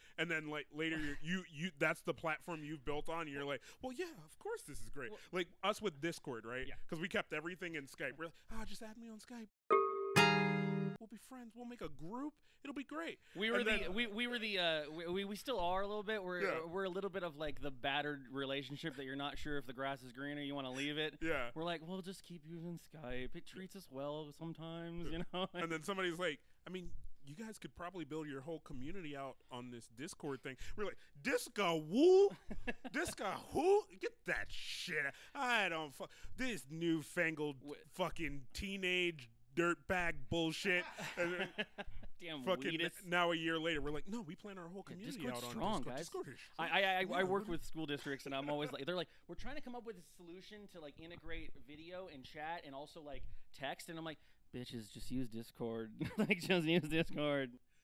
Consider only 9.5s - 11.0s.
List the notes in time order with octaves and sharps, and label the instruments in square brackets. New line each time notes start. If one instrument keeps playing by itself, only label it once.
[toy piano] G4 A4
[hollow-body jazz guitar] D#3 G3 [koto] G#4 F5 A#5